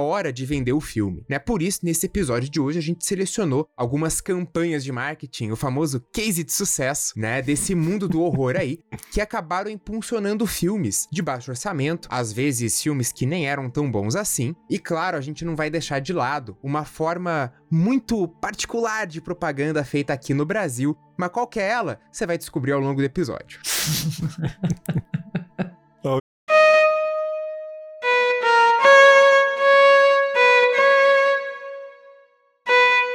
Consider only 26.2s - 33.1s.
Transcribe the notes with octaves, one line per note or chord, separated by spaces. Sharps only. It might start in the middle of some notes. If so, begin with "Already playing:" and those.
D#5
B4
A#4
C#5
C#5
B4
C#5
B4